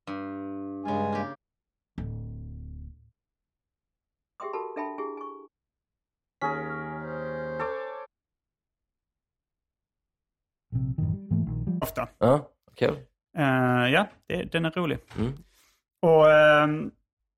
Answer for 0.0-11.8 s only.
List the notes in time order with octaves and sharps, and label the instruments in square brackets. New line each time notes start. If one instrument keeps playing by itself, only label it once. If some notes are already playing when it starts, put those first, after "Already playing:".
[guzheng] G2
[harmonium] G2 G#3 G#5 [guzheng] C#3 F4
[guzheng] A#3 G4
[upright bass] D1
[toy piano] G4 G#4 E5 G5 C6 D#6
F#4 G4 A4 A#4 A5 B5
D4 A4 E5 G5 A5 B5
E4 G4 G#4 G#5
G#5 C#6
[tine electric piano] D#2 B6 [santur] C#4 G#4 A#4
[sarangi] C5
[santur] A4 C#5 D6
[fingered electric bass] A#1 C3
A1 F#2 B2 D#3
G3
G#2 E3 A3 A#3
A#1 D#3
F3 G3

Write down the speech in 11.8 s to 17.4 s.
ofta. Ja, kul. Eh, ja, det, den är rolig. Och ehm,